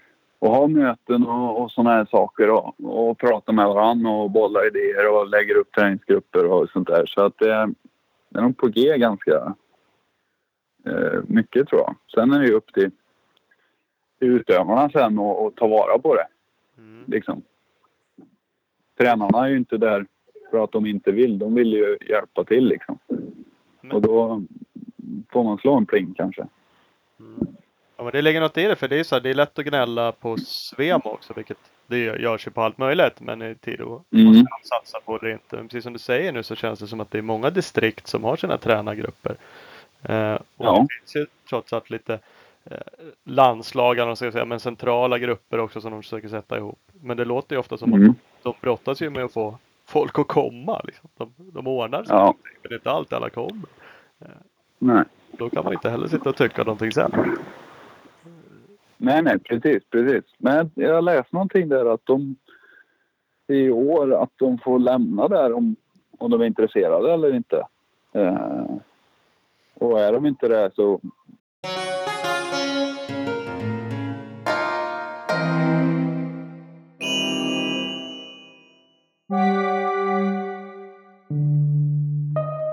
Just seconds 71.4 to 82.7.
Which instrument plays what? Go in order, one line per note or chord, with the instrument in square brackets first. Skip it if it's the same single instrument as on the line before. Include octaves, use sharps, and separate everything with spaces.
[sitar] F#3
F#4
G#4
F4
C#4
[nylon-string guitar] C#3
A#4
F2
A2
C#3
[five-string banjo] A#3 D#4 F4
[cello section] E3 C4 [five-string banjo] A#4 C5 D#5
[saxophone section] A#2 E3 G3 [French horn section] D#3 C4 [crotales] D#7 F7 F#7
[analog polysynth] G3 G4 C#5 F#5 D6 B6
[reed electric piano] D3
D#5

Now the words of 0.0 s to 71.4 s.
och har möten och, och sådana här saker och, och pratar med varandra och bollar idéer och lägger upp träningsgrupper och sånt där. Så att det, det är nog på G ganska eh, mycket tror jag. Sen är det ju upp till, utövarna sen att ta vara på det. Mm. Liksom. Tränarna är ju inte där för att de inte vill. De vill ju hjälpa till liksom. Men- Och då får man slå en pling kanske. Ja, men det ligger något i det. För det är så här, det är lätt att gnälla på Svemo också. Vilket det gör- görs ju på allt möjligt. Men i tid och Mm. måste man satsa på det inte. Men precis som du säger nu så känns det som att det är många distrikt som har sina tränargrupper. Eh, och Ja. det finns ju trots allt lite eh, landslag, eller säga, men centrala grupper också som de försöker sätta ihop. Men det låter ju ofta som Mm. att de brottas ju med att få folk att komma. Liksom. De, de ordnar sig. Ja. Men det är inte alltid alla kommer. Nej. Då kan man inte heller sitta och tycka någonting sen. Nej, nej, precis, precis. Men jag läste någonting där att de i år att de får lämna där om, om de är intresserade eller inte. Eh, och är de inte det så